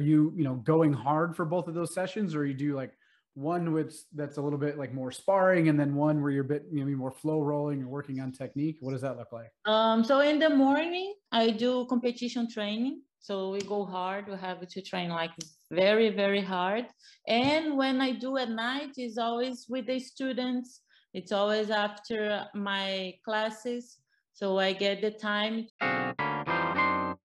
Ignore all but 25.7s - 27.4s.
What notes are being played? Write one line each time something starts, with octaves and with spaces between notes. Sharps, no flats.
B1 D3 C4 F#4 G#4 F5
D2 D3 A#3 C#4 B5
F2 E3 F3 G3 D#4 C5
F#2 C4 D4 D#4 C6